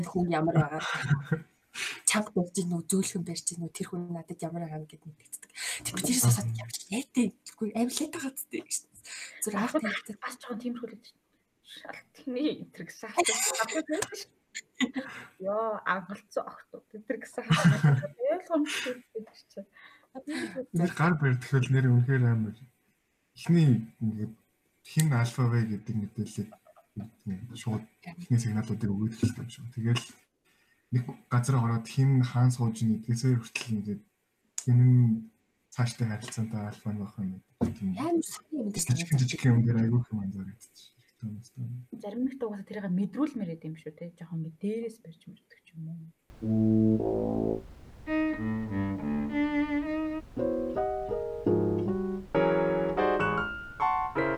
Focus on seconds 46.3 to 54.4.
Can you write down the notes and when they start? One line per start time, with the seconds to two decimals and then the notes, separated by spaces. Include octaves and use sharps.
46.43 A2
46.98 A1
48.08 D#4
48.37 A2
48.70 G2
49.00 D2
49.32 D4
49.85 D#4
50.36 B3 E4 F#4 C5 C#5
50.75 G4 D#5 F#5
51.09 G#4 A#4 D#5
51.46 G#2 F3 F4 F#4 G#4 A#4
51.85 G3 F#4
52.35 E3 F#3 C#4 G#4 A#4 C#5
52.96 G3 D#4 F#4 G#4 C5 D5
53.19 A1 G#3 C#6 F#6 E7
53.38 F6
53.80 F#5 A5 C6 C#6
54.15 C#3 E4 A#4 C5 B6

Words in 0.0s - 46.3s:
Энэ хүн ямар байгаа чанга барьж гин үү зөөлхөн барьж гин үү тэр хүн надад ямар байгаа нь гэд мэддэг. Тэр би тэрээс асаад ямар лээтэй гэхгүй амар лээтэй гадтай гэж. Зүр анх тийм бас жоохон тиймэрхүү л шалтны энэ гэсэн хаа. Йоо, ангалцсан охтууд энэ гэсэн ойлгомжтой гэдэг чинь. Нэр гар барьдахэл нэр үнэхээр амар. Эхний ингээд хин альфа вэ гэдэг мэдээллийг шууд эхний сигналуудыг өгөөд хэлсэн юм шиг. Тэгэл нэг газар ороод хин хаан сууж нэгдгээсээ хүртэл ингээд хин цааштай харилцаантай альфа байх юм. Амар сайн юм гэдэг. Жижиг юм дээр айгүй юм анзаардаг юм. Зарим нэг тугасаа тэрийг мэдрүүлмээр байд юм шүү те. Жохон ингэ дээрээс барьж мөрдөг ч юм уу.